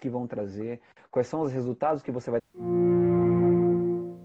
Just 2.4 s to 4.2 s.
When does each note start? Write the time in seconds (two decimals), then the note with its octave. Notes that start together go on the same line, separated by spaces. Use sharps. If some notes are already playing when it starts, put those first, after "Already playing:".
2.57 F2 A#2 F3 F4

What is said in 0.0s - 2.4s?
que vão trazer? Quais são os resultados que você vai